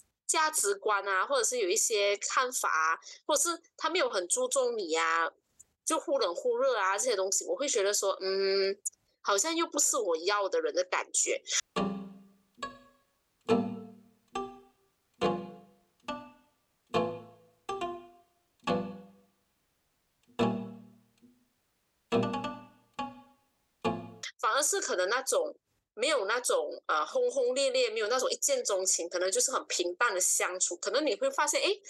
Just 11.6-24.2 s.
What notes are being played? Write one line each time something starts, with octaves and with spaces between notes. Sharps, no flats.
F2 C#3 G3 C#4 D5
C#5
A2 G3 A#3 A4
G4
G2 D3 F3 C#4 F4
D4
A2 E3 A3 C#4 F4
G4
F4
G2 F3 C#4 D4
A#2 G3 C#4 E4
A#2 G3 A#3 E4
D4
C#4
D4
C#4
A2 F3 C#4